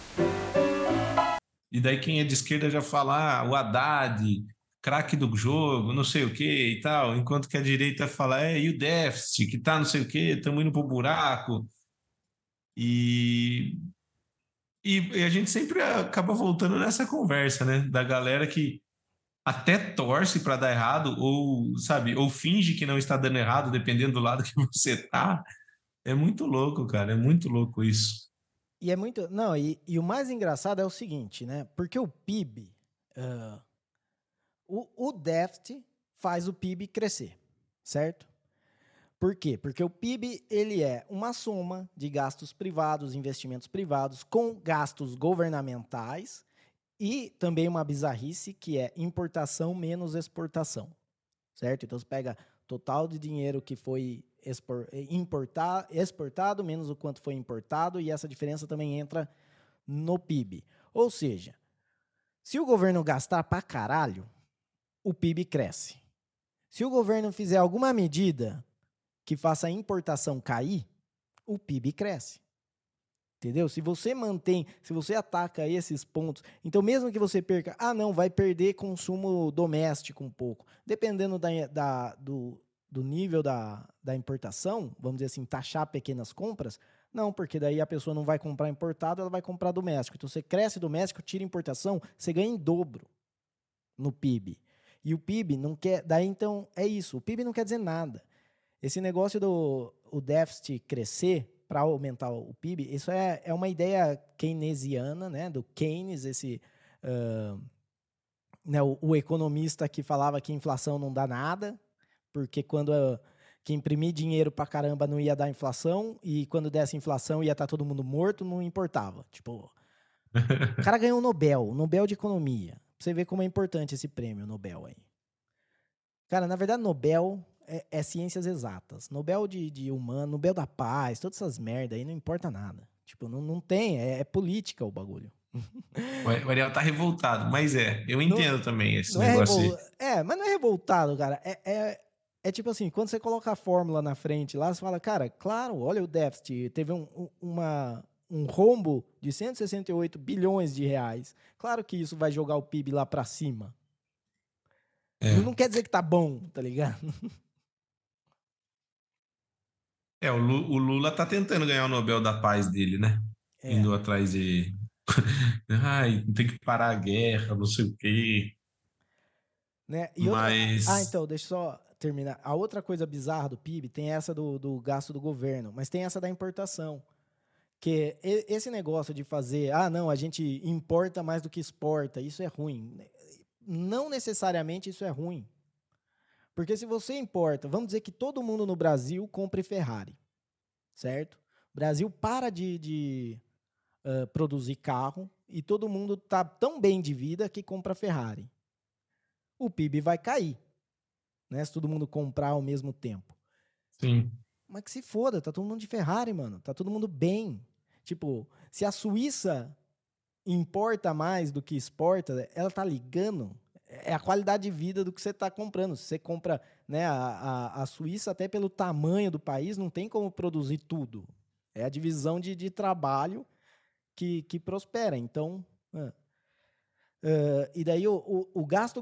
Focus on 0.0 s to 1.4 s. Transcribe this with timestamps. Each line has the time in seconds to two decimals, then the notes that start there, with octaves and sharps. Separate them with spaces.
0.17 G1 F3 G3 C4
0.54 G3 C#4 D4 C#5
0.86 A1 E4 F#5
1.17 E5 F5 G#5 B5 E6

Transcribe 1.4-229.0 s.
E daí quem é de esquerda já fala, ah, o Haddad, craque do jogo, não sei o que e tal, enquanto que a direita fala, é, e o déficit, que tá não sei o que, estamos indo pro buraco. E, e, e, a gente sempre acaba voltando nessa conversa, né, da galera que até torce para dar errado, ou, sabe, ou finge que não está dando errado, dependendo do lado que você tá. É muito louco, cara, é muito louco isso. E é muito. Não, e, e o mais engraçado é o seguinte, né? Porque o PIB. Uh, o, o déficit faz o PIB crescer, certo? Por quê? Porque o PIB ele é uma soma de gastos privados, investimentos privados, com gastos governamentais e também uma bizarrice que é importação menos exportação, certo? Então você pega total de dinheiro que foi importar, exportado menos o quanto foi importado, e essa diferença também entra no PIB. Ou seja, se o governo gastar pra caralho, o PIB cresce. Se o governo fizer alguma medida que faça a importação cair, o PIB cresce. Entendeu? Se você mantém, se você ataca esses pontos, então mesmo que você perca, ah, não, vai perder consumo doméstico um pouco. Dependendo da, da do, do nível da, da importação, vamos dizer assim, taxar pequenas compras, não, porque daí a pessoa não vai comprar importado, ela vai comprar doméstico. Então você cresce doméstico, tira importação, você ganha em dobro no PIB. E o PIB não quer. Daí então é isso. O PIB não quer dizer nada. Esse negócio do o déficit crescer para aumentar o PIB, isso é, é uma ideia keynesiana, né? Do Keynes, esse. Uh, né, o, o, economista que falava que inflação não dá nada, porque quando uh, que imprimir dinheiro pra caramba não ia dar inflação, e quando desse inflação ia estar tá todo mundo morto, não importava. Tipo, o cara ganhou o Nobel, o Nobel de Economia. Pra você ver como é importante esse prêmio Nobel aí. Cara, na verdade, Nobel é, é ciências exatas. Nobel de, de humano, Nobel da paz, todas essas merda aí não importa nada. Tipo, não, não tem, é, é política o bagulho. O Ariel tá revoltado, mas é, eu entendo não, também esse é negócio é, revol... é, mas não é revoltado, cara. É, é, é, tipo assim, quando você coloca a fórmula na frente lá, você fala, cara, claro, olha o déficit, teve um, uma, um rombo de 168 bilhões de reais. Claro que isso vai jogar o PIB lá para cima. É. Não quer dizer que tá bom, tá ligado? É, o Lula tá tentando ganhar o Nobel da Paz dele, né? É. Indo atrás de. Ai, tem que parar a guerra, não sei o quê. Né? Mas. Outra... Ah, então, deixa só terminar. A outra coisa bizarra do PIB tem essa do, do gasto do governo, mas tem essa da importação. Que esse negócio de fazer, ah, não, a gente importa mais do que exporta, isso é ruim. Não necessariamente isso é ruim. Porque se você importa, vamos dizer que todo mundo no Brasil compre Ferrari, certo? O Brasil para de, de uh, produzir carro e todo mundo tá tão bem de vida que compra Ferrari. O PIB vai cair, né? Se todo mundo comprar ao mesmo tempo. Sim. Mas que se foda, tá todo mundo de Ferrari, mano. Tá todo mundo bem. Tipo, se a Suíça importa mais do que exporta, ela tá ligando é a qualidade de vida do que você está comprando. Se você compra né, a, a, a, Suíça, até pelo tamanho do país, não tem como produzir tudo. É a divisão de, de trabalho que, que prospera. Então. Uh, uh, e daí o, o, o, gasto